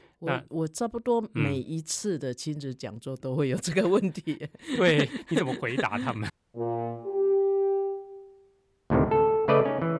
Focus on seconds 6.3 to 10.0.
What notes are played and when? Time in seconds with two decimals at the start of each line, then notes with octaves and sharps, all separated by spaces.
6.55 A#2
7.05 G4
8.90 D2 A2 C3 D#3
9.11 A4
9.48 C#3 A3 B4 D5 D#5
9.65 C#4 D#4
9.82 E3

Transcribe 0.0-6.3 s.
我那我差不多每一次的亲子讲座都会有这个问题，对，你怎么回答他们？